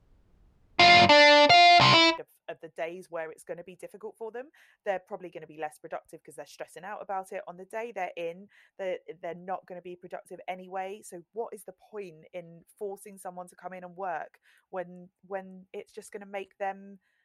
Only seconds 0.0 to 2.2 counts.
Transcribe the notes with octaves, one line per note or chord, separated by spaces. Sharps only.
G2 F4
D4
F4 F5
C2 C3
E4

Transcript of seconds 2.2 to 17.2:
of, of the days where it's going to be difficult for them they're probably going to be less productive because they're stressing out about it. On the day they're in they're, they're not going to be productive anyway. So what is the point in forcing someone to come in and work when when it's just going to make them